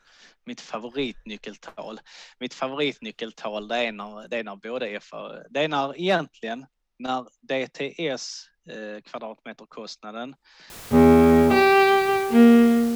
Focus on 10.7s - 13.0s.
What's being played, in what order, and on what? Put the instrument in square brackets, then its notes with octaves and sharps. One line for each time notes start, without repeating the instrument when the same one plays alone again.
[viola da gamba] E2
G4
A#3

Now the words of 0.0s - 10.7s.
Mitt favoritnyckeltal? Mitt favoritnyckeltal det är när, det är när både är för, det är när egentligen när DTS eh, kvadratmeterkostnaden